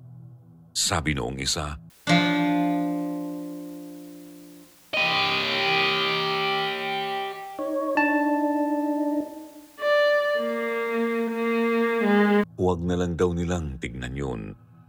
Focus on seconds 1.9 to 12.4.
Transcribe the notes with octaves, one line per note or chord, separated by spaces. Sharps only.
F3 D4
G4 D#5
D#4 C#5
D4 D#4 A5
D5
A#3
A#3
G#3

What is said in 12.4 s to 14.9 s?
huwag na lang daw nilang tignan yun.